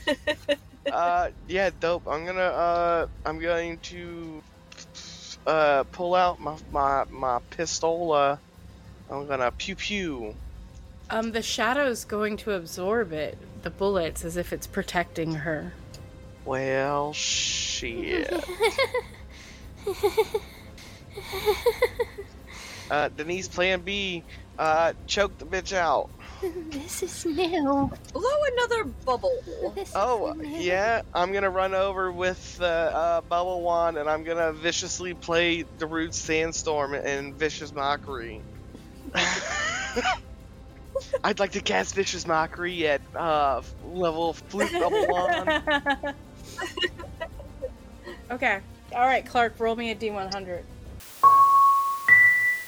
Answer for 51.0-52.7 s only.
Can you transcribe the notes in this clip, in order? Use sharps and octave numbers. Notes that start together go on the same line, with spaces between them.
C#6
B6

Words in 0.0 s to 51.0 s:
uh, yeah, dope. I'm gonna, uh, I'm going to, uh, pull out my my my pistola. I'm gonna pew pew. Um, the shadow's going to absorb it, the bullets, as if it's protecting her. Well, shit. uh, Denise, Plan B. Uh, choke the bitch out. This is new. Blow another bubble. This Oh, yeah. I'm gonna run over with the uh, bubble wand, and I'm gonna viciously play Darude Sandstorm in vicious mockery. I'd like to cast Vicious Mockery at uh, level flute level one. okay. All right, Clark, roll me a D100.